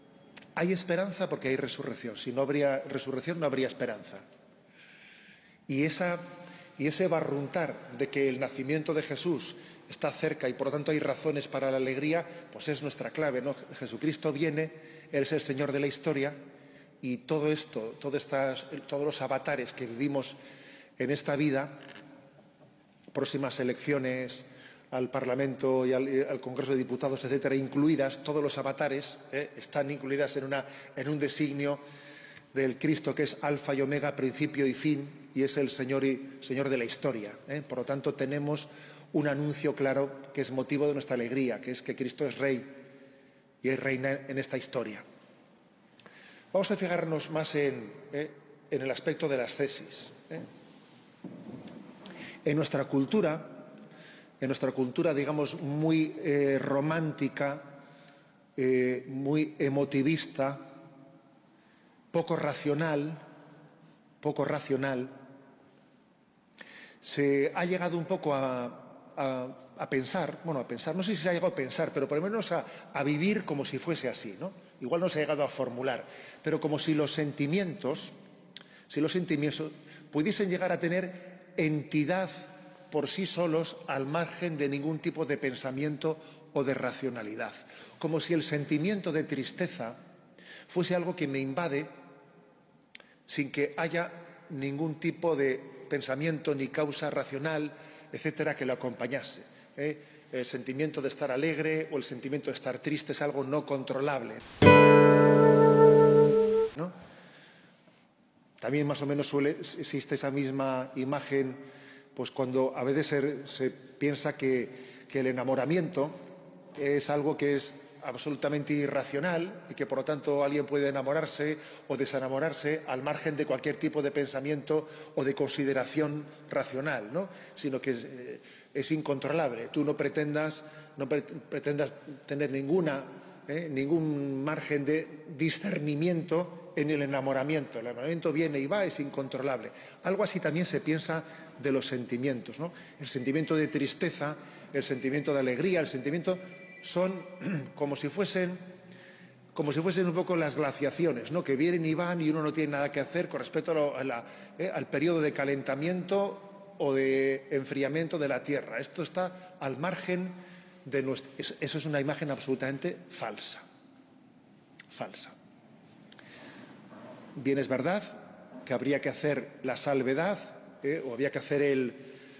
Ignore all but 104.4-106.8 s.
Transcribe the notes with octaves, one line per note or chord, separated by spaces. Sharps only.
D3 G#3 A4 B4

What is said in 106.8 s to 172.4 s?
¿no? También más o menos suele, existe esa misma imagen, pues cuando a veces se piensa que que el enamoramiento es algo que es absolutamente irracional y que por lo tanto alguien puede enamorarse o desenamorarse al margen de cualquier tipo de pensamiento o de consideración racional, ¿no? sino que es, eh, incontrolable. Tú no pretendas, no pretendas tener ninguna, ¿eh? ningún margen de discernimiento en el enamoramiento. El enamoramiento viene y va, es incontrolable. Algo así también se piensa de los sentimientos. ¿no? El sentimiento de tristeza, el sentimiento de alegría, el sentimiento son como si fuesen como si fuesen un poco las glaciaciones, ¿no? que vienen y van y uno no tiene nada que hacer con respecto eh, al periodo de calentamiento o de enfriamiento de la Tierra. Esto está al margen de nuestro... Eso es una imagen absolutamente falsa. Falsa. Bien es verdad que habría que hacer la salvedad eh, o había que hacer el,